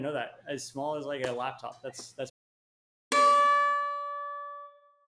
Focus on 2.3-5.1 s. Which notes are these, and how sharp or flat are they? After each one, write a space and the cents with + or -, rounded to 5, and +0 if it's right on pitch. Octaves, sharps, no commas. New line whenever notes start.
D5 -30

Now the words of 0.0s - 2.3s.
know that. As small as like a laptop. That's that's